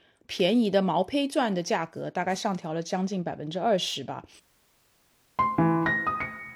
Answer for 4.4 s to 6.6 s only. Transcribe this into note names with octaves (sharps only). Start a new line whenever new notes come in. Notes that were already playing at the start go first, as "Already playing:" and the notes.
C6
E3
A#6
D#6
C#7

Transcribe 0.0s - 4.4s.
便宜的毛坯钻的价格大概上调了将近百分之二十吧，